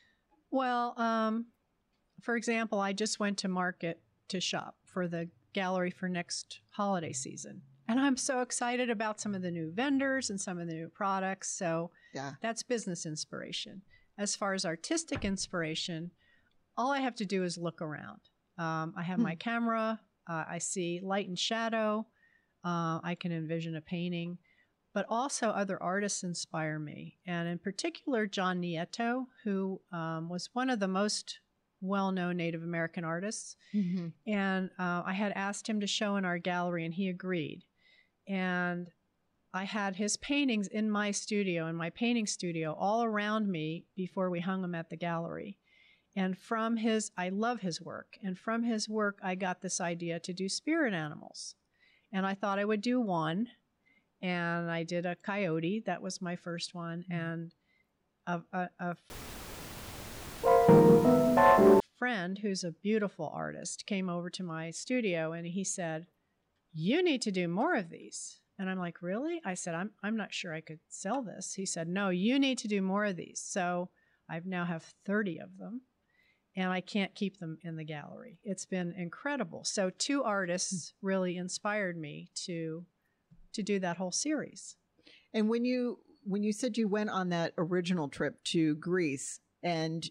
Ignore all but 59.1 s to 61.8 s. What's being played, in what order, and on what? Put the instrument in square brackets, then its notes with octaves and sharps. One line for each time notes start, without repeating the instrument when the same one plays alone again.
[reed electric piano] A#4 C5 F5 B5
D#3 F3 F#3 G#3 A#3 A#4
B3 E5
C5 C#5 E5 F#5 A5 C6
G3 A3 D4 F#4 G4